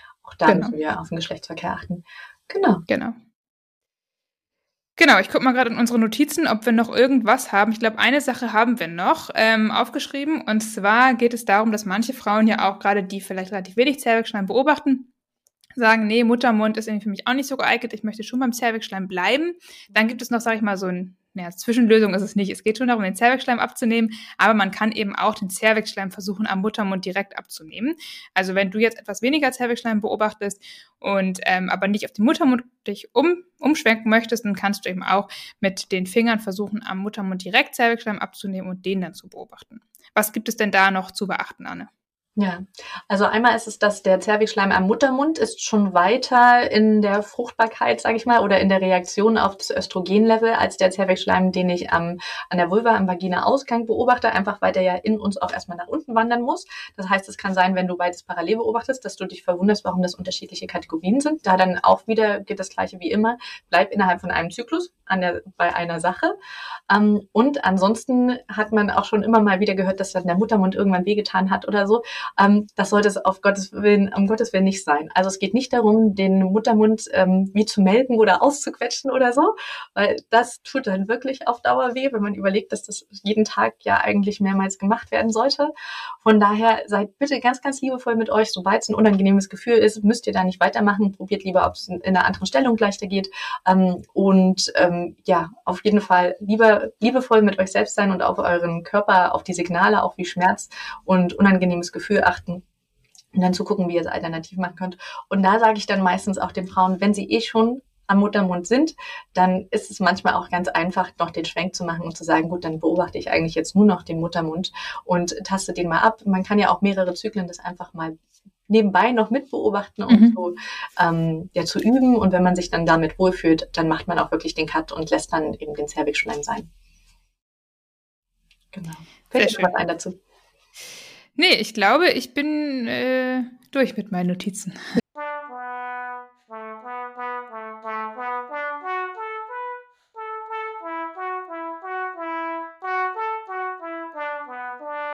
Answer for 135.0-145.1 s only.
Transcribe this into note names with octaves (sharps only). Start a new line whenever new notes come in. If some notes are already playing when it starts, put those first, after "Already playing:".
D4
B3
A3
B3
B3
A3
A3
B3
D4
F#4
A4
B4
A4
A4
E4
F#4
E4
F#4
E4
F#4
A4
F#4
E4
D4
B3
D4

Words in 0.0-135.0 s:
Auch da genau. müssen wir auf den Geschlechtsverkehr achten. Genau. Genau. Genau, ich gucke mal gerade in unsere Notizen, ob wir noch irgendwas haben. Ich glaube, eine Sache haben wir noch ähm, aufgeschrieben. Und zwar geht es darum, dass manche Frauen ja auch gerade, die vielleicht relativ wenig Zervixschleim beobachten, sagen, nee, Muttermund ist irgendwie für mich auch nicht so geeignet, ich möchte schon beim Zervixschleim bleiben. Dann gibt es noch, sage ich mal, so ein naja, Zwischenlösung ist es nicht. Es geht schon darum, den Zervixschleim abzunehmen, aber man kann eben auch den Zervixschleim versuchen, am Muttermund direkt abzunehmen. Also wenn du jetzt etwas weniger Zervixschleim beobachtest und ähm, aber nicht auf den Muttermund dich um, umschwenken möchtest, dann kannst du eben auch mit den Fingern versuchen, am Muttermund direkt Zervixschleim abzunehmen und den dann zu beobachten. Was gibt es denn da noch zu beachten, Anne? Ja, also einmal ist es, dass der Zervixschleim am Muttermund ist schon weiter in der Fruchtbarkeit, sage ich mal, oder in der Reaktion auf das Östrogenlevel als der Zervixschleim, den ich am, an der Vulva, am Vagina-Ausgang beobachte, einfach weil der ja in uns auch erstmal nach unten wandern muss. Das heißt, es kann sein, wenn du beides parallel beobachtest, dass du dich verwunderst, warum das unterschiedliche Kategorien sind. Da dann auch wieder geht das gleiche wie immer, bleib innerhalb von einem Zyklus an der, bei einer Sache. Ähm, und ansonsten hat man auch schon immer mal wieder gehört, dass dann der Muttermund irgendwann wehgetan hat oder so. Ähm, das sollte es auf Gottes Willen, um Gottes Willen nicht sein. Also es geht nicht darum, den Muttermund ähm, wie zu melken oder auszuquetschen oder so, weil das tut dann wirklich auf Dauer weh, wenn man überlegt, dass das jeden Tag ja eigentlich mehrmals gemacht werden sollte. Von daher seid bitte ganz, ganz liebevoll mit euch. Sobald es ein unangenehmes Gefühl ist, müsst ihr da nicht weitermachen. Probiert lieber, ob es in einer anderen Stellung leichter geht. Ähm, und ähm, ja, auf jeden Fall lieber liebevoll mit euch selbst sein und auf euren Körper, auf die Signale, auch wie Schmerz und unangenehmes Gefühl Gefühl achten und dann zu gucken, wie ihr es alternativ machen könnt. Und da sage ich dann meistens auch den Frauen, wenn sie eh schon am Muttermund sind, dann ist es manchmal auch ganz einfach, noch den Schwenk zu machen und zu sagen, gut, dann beobachte ich eigentlich jetzt nur noch den Muttermund und taste den mal ab. Man kann ja auch mehrere Zyklen das einfach mal nebenbei noch mit beobachten und mhm. so ähm, ja, zu üben. Und wenn man sich dann damit wohlfühlt, dann macht man auch wirklich den Cut und lässt dann eben den Cervixschleim sein. Genau. Fällt dir was ein dazu? Nee, ich glaube, ich bin äh, durch mit meinen Notizen.